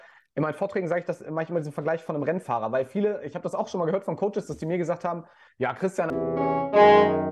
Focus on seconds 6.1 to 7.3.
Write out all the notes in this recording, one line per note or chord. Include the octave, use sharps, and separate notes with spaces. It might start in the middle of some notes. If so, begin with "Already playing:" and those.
Already playing: E2 C3 E3
C#4
F#2 D#3 G#3